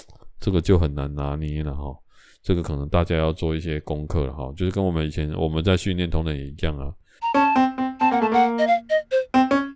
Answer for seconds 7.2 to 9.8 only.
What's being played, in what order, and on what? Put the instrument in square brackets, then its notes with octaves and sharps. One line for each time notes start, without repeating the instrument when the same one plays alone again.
[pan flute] A#5
[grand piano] C#4 [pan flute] A5
[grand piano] C4
C4
[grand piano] C4 [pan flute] A5
[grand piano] A#3 [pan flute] F#5
[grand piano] A3 [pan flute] A5
[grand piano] A#3 [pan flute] F#5
[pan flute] D#5
F5
D#5
C5
[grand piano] C4
C#4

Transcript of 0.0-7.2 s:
这个就很难拿捏了哈。这个可能大家要做一些功课了哈，就是跟我们以前我们在训练同仁一样啊。